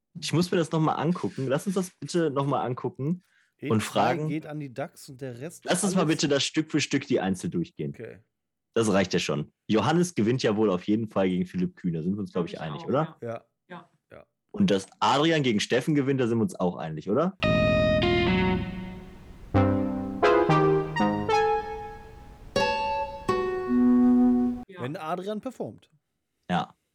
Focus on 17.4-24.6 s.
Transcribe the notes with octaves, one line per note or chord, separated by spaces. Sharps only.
E1 A1 D#5
F4
F#3
G2 C4
E4 F4 G#4 B4 C5
D#3 G4
G#2 A#5
A4 G#5
C#5 A5
F#4
B3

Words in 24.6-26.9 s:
Ja. Wenn Adrian performt. Ja.